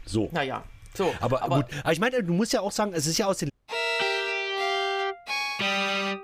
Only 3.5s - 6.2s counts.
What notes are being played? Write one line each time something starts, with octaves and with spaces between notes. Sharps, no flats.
A#4 E5
G4
F5
G#5 C#6
G3 G4 D#6